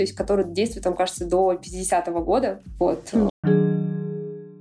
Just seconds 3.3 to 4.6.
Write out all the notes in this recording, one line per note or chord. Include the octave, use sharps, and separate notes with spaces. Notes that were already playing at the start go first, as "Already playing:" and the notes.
D#3 F#3 D4 G#4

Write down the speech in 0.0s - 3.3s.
есть который действует, там, кажется, до 50-го года, вот,